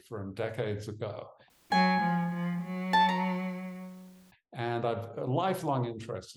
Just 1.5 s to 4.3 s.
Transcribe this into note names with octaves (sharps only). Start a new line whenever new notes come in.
F#3 G#5
F3
F3
F#3
A5
A#5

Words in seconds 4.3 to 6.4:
and I've a lifelong interest